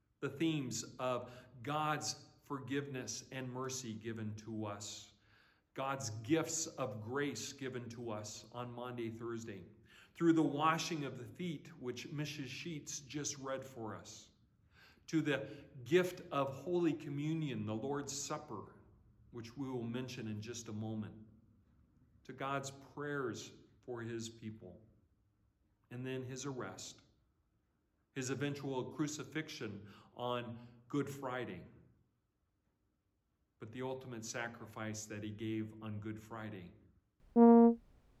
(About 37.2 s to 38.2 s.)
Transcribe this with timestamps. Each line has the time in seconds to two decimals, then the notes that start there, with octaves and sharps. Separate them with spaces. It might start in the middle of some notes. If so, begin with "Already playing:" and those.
37.36 A#3